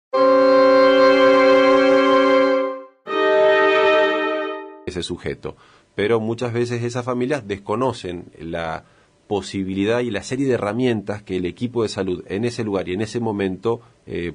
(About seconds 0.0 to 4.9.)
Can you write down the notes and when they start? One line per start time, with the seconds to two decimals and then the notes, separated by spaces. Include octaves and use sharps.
0.14 C#4 G4 C5
3.07 D#4 G4 A4 D#5